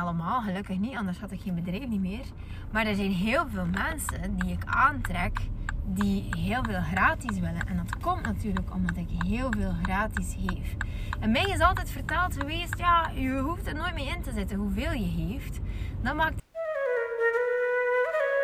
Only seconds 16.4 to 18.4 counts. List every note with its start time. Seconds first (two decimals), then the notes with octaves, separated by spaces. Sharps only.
16.55 E5
16.65 D#5
16.75 C#5
16.86 B4
16.97 A#4
17.17 A#4
17.33 A#4
17.37 B4
18.05 E5
18.13 D#5
18.20 C#5